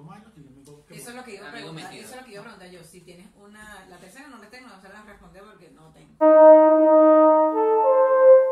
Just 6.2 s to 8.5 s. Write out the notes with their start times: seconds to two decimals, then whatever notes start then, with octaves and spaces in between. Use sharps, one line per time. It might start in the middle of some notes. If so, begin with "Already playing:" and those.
Already playing: D#4
6.70 D#4
7.55 A4
7.85 C5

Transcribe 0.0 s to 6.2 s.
malo y el amigo que Eso es lo que iba a Amigo preguntar. Eso es lo que iba a preguntar yo. Si tienes una. La tercera no la tengo, no se la responder porque no tengo.